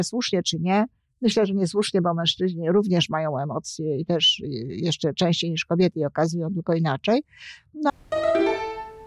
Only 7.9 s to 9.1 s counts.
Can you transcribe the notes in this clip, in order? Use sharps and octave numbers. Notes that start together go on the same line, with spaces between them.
D#5
E5
G4
A4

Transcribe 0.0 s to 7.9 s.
słusznie czy nie, Myślę, że niesłusznie, bo mężczyźni również mają emocje i też jeszcze częściej niż kobiety i okazują tylko inaczej. No